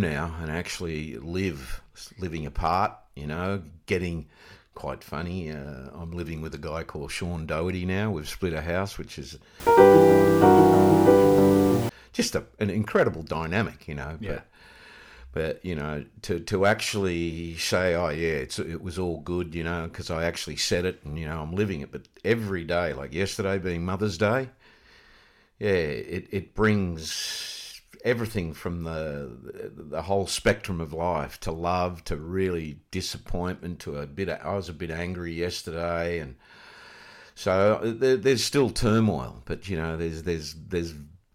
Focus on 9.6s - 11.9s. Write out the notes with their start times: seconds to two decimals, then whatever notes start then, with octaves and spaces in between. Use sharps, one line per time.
9.67 A#4
9.77 G2 G4 B4
9.94 E3
10.10 G2
10.25 E3
10.41 G2 F#4 A#4
10.58 E3
10.74 G2
10.90 E3
11.05 G2 G4 B4
11.22 D3
11.38 G2
11.53 D3
11.70 A#2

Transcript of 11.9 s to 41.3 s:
just a, an incredible dynamic. You know, Yeah. but but you know to to actually say oh yeah it's it was all good you know because I actually said it and you know I'm living it but every day like yesterday being Mother's Day yeah it it brings everything from the the whole spectrum of life to love to really disappointment to a bit of, I was a bit angry yesterday and so uh, there, there's still turmoil but you know there's there's there's